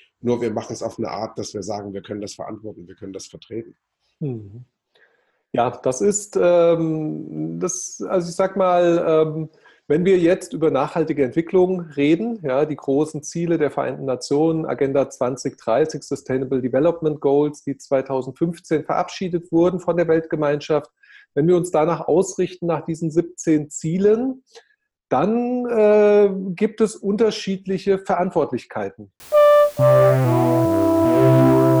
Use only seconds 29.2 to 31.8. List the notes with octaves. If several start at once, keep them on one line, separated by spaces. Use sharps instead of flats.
D5
C3 D5
B2 E4
F#2
G2
B2
C3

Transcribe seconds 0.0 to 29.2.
nur wir machen es auf eine Art, dass wir sagen, wir können das verantworten, wir können das vertreten. Mhm. Ja, das ist, ähm, das, also ich sag mal, ähm, wenn wir jetzt über nachhaltige Entwicklung reden, ja, die großen Ziele der Vereinten Nationen, Agenda 2030, Sustainable Development Goals, die 2015 verabschiedet wurden von der Weltgemeinschaft, wenn wir uns danach ausrichten, nach diesen 17 Zielen, dann äh, gibt es unterschiedliche Verantwortlichkeiten.